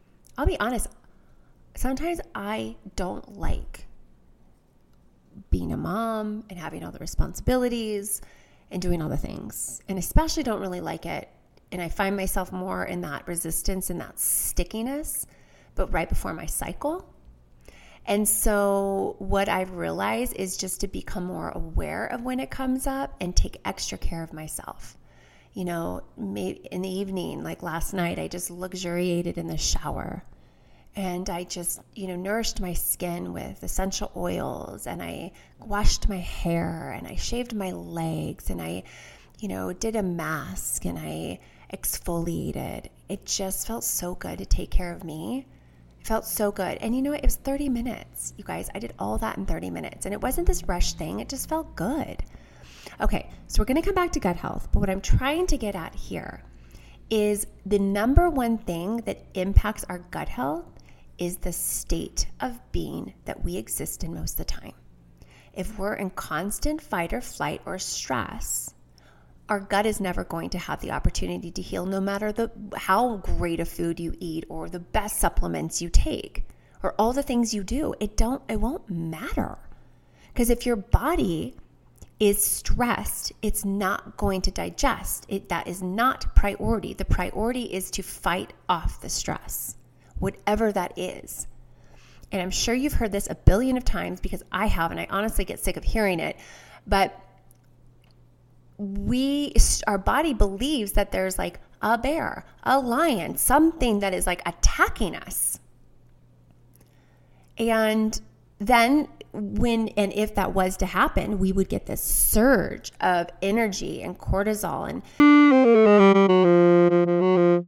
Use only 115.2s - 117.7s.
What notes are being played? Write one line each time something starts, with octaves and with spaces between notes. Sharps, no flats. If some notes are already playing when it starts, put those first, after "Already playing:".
Already playing: D4
C4
A#3
A3
G#3
G3
G3
F#3
F3
F3
F3
F#3
F3